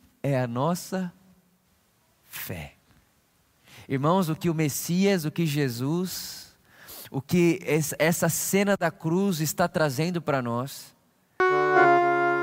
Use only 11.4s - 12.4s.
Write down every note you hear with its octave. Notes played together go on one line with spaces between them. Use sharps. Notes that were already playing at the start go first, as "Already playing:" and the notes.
Already playing: F#4 F#5
D3
C#3 F4 F5
C#3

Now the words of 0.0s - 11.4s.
é a nossa fé. Irmãos, o que o Messias, o que Jesus, o que essa cena da cruz está trazendo para nós,